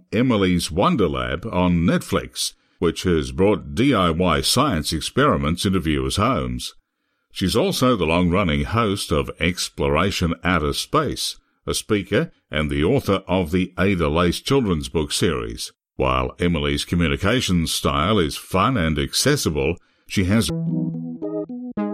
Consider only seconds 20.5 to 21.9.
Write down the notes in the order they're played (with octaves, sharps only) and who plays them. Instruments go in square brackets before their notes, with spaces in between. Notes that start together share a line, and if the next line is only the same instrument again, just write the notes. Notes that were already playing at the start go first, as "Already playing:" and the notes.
Already playing: [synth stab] E3
[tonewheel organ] F#3 B3 D#4
B3
D#4 G#4 D#5
B3
[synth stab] G#3 [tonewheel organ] D#4 G#4 D#5